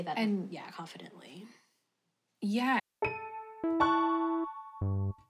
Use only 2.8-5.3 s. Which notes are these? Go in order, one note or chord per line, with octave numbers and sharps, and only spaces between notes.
A4 D#7
E4
A5 C#6 F#6
G2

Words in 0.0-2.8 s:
that And- yeah confidently. Yeah